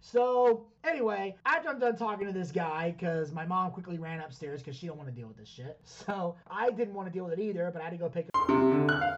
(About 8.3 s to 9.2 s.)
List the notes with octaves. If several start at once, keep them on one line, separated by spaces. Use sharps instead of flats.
C6
C3
D3
F#6
F5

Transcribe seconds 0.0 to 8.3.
So, anyway, after I'm done talking to this guy, because my mom quickly ran upstairs because she don't want to deal with this shit. So, I didn't want to deal with it either, but I had to go pick